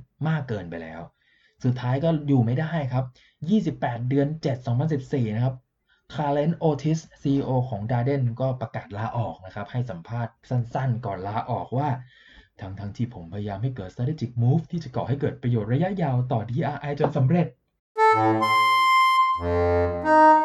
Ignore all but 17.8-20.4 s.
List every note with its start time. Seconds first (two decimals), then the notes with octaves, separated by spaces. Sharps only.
17.98 A4
18.13 A2
18.41 C6
19.37 F2
20.04 D#4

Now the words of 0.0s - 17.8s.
มากเกินไปแล้วสุดท้ายก็อยู่ไม่ได้ครับ 28 เดือน 7 2014 นะครับ Clarence Otis CEO ของ Darden ก็ประกาศลาออกนะครับ ให้สัมภาษณ์สั้นๆ ก่อนลาออกว่า ทั้งทั้งที่ผมพยายามให้เกิด strategic move ที่จะก่อให้เกิดประโยชน์ระยะยาวต่อ DRI จนสำเร็จ